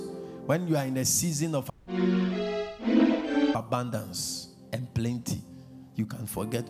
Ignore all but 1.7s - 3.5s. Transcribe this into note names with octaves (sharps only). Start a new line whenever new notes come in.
F#3 A#3 F4 F#4
G#4 E5
A3 A#3 C4 D#4 E4 B4
C#4 D4 A4 G5 G6